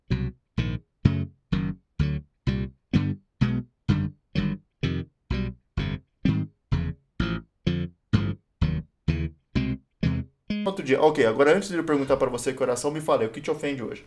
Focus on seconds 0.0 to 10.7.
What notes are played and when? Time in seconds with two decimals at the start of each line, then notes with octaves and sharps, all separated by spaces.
0.10 C2 B2 F#3
0.57 A#1 G#2 D#3
1.05 F#2 C#3 F#3 A3
1.52 F#1 F#2 D#3
1.99 D2 D3 F#3
2.47 C2 A#2 G3
2.93 G2 D3 G3 B3
3.41 B1 B2 G#3 B3
3.88 G#1 F#2 D3 G3
4.35 G1 G2 D#3 F#3
4.83 F2 C3 D#3
5.30 B1 B2 G3
5.77 G1 F2 C3
6.25 G#2 D#3 G3 C4
6.71 F1 E2 C#3
7.20 A1 A2 F3
7.66 F2 D3 F3
8.13 A1 G2 D3 F3
8.61 F1 D#2 D#3 F#3
9.08 D#2 C#3 E3
9.55 C2 B2 G#3 C4
10.03 E2 C3 E3 G#3
10.50 G#3